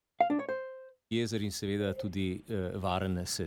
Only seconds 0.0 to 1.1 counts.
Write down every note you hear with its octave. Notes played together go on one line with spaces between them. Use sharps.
F5
D4
C#5
C5